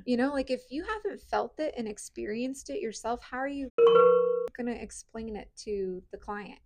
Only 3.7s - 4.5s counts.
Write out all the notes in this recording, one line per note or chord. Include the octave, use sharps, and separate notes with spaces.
A#4
C#6
B4